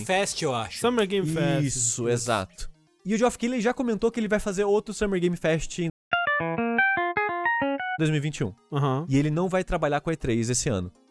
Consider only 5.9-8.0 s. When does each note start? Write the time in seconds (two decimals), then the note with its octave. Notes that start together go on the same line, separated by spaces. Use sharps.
6.13 F5
6.27 D5
6.40 E3
6.58 A#3
6.78 G5
6.97 F4
7.17 G#4
7.29 F4
7.45 A#5
7.62 C#4
7.80 F#5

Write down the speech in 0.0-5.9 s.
Fest, eu acho. Summer Game Fest. Isso, exato. E o Geoff Keighley já comentou que ele vai fazer outro Summer Game Fest em